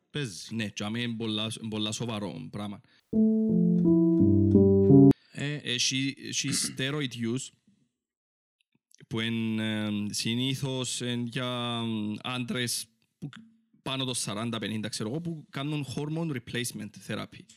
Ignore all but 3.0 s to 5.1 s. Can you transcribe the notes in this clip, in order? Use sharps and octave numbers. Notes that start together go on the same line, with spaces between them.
A3
F3
E4
G2
G3
C#3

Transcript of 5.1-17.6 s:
Ε, Έχει έχει steroid use που είναι συνήθως εν για άντρες που πάνω το 40-50 ξέρω εγώ που κάνουν hormone replacement therapy.